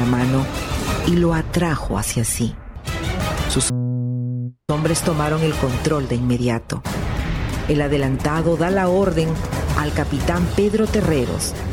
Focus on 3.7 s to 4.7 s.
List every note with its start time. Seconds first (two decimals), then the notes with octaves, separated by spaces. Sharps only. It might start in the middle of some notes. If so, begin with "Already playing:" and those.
Already playing: B2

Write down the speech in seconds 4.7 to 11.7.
hombres tomaron el control de inmediato. El adelantado da la orden al capitán Pedro Terreros.